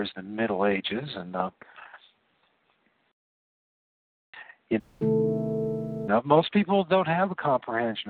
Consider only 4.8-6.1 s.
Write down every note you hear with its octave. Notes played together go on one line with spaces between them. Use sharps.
C3 D#3 A3 E4 A4